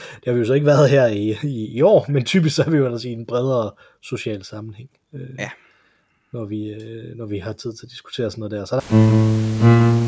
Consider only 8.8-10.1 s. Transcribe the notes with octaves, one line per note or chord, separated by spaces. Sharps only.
A2
A#2